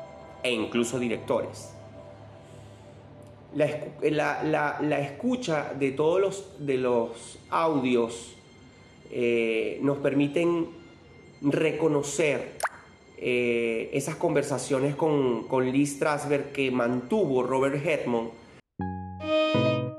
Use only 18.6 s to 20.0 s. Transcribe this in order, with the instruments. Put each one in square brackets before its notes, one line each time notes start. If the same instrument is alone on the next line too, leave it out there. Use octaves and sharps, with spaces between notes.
[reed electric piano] F#2 G#5
[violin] D#4 D#5
[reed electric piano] A2 C3 B4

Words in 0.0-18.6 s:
e incluso directores. La, escucha de todos los, de los audios eh, nos permiten reconocer eh, esas conversaciones con, con Lee Strasberg que mantuvo Robert Hetman